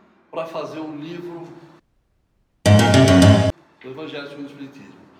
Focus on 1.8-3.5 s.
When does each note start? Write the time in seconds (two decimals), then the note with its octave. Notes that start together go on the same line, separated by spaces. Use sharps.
2.66 G#2
2.79 A#2
2.94 C3
3.08 F#2
3.22 G#2